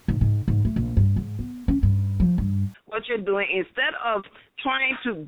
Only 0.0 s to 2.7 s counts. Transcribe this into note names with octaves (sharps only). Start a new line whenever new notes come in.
G#2
G#2
G#2
A3
A#1
G2
G#2
B3
C#4
G2
F3
G2